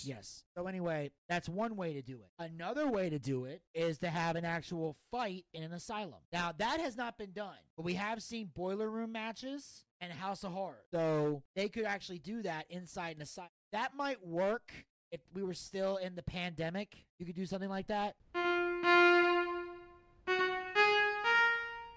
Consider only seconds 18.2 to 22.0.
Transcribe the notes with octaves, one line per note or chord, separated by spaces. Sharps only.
F4
F4
F#4
G#4
A#4